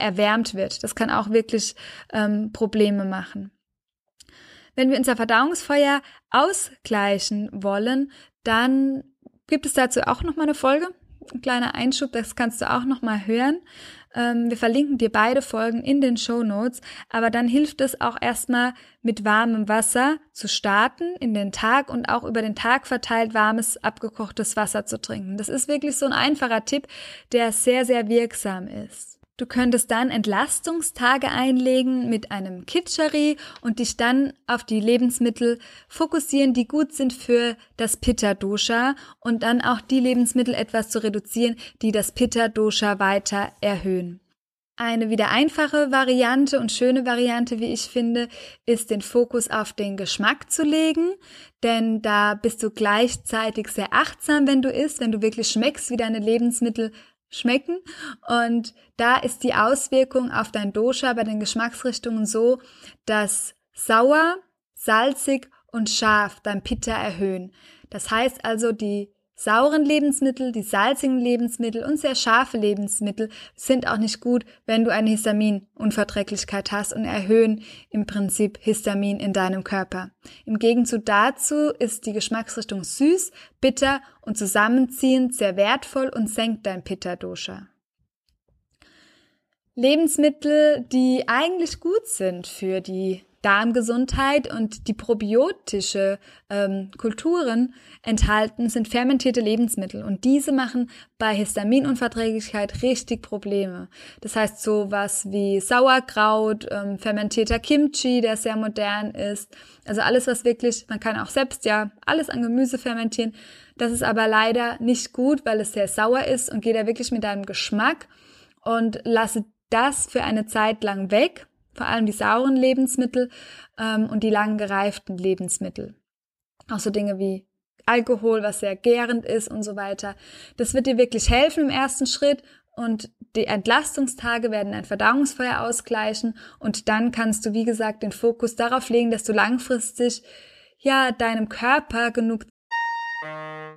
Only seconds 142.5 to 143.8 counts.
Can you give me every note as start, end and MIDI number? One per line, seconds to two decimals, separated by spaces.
142.72 143.18 82
143.22 143.71 51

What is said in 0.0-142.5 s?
erwärmt wird. Das kann auch wirklich ähm, Probleme machen. Wenn wir unser Verdauungsfeuer ausgleichen wollen, dann gibt es dazu auch nochmal eine Folge. Ein kleiner Einschub, das kannst du auch nochmal hören. Ähm, wir verlinken dir beide Folgen in den Show Notes. Aber dann hilft es auch erstmal mit warmem Wasser zu starten in den Tag und auch über den Tag verteilt warmes, abgekochtes Wasser zu trinken. Das ist wirklich so ein einfacher Tipp, der sehr, sehr wirksam ist. Du könntest dann Entlastungstage einlegen mit einem Kitscheri und dich dann auf die Lebensmittel fokussieren, die gut sind für das Pitta-Dosha und dann auch die Lebensmittel etwas zu reduzieren, die das Pitta-Dosha weiter erhöhen. Eine wieder einfache Variante und schöne Variante, wie ich finde, ist den Fokus auf den Geschmack zu legen, denn da bist du gleichzeitig sehr achtsam, wenn du isst, wenn du wirklich schmeckst, wie deine Lebensmittel schmecken. Und da ist die Auswirkung auf dein Dosha bei den Geschmacksrichtungen so, dass sauer, salzig und scharf dein Pitta erhöhen. Das heißt also, die sauren Lebensmittel, die salzigen Lebensmittel und sehr scharfe Lebensmittel sind auch nicht gut, wenn du eine Histaminunverträglichkeit hast und erhöhen im Prinzip Histamin in deinem Körper. Im Gegenzug dazu ist die Geschmacksrichtung süß, bitter und zusammenziehend sehr wertvoll und senkt dein Pitta-Dosha. Lebensmittel, die eigentlich gut sind für die Darmgesundheit und die probiotische ähm, Kulturen enthalten, sind fermentierte Lebensmittel. Und diese machen bei Histaminunverträglichkeit richtig Probleme. Das heißt sowas wie Sauerkraut, ähm, fermentierter Kimchi, der sehr modern ist. Also alles, was wirklich, man kann auch selbst ja alles an Gemüse fermentieren. Das ist aber leider nicht gut, weil es sehr sauer ist und geht da wirklich mit deinem Geschmack und lasse das für eine Zeit lang weg vor allem die sauren Lebensmittel ähm, und die lang gereiften Lebensmittel. Auch so Dinge wie Alkohol, was sehr gärend ist und so weiter. Das wird dir wirklich helfen im ersten Schritt und die Entlastungstage werden ein Verdauungsfeuer ausgleichen und dann kannst du, wie gesagt, den Fokus darauf legen, dass du langfristig ja deinem Körper genug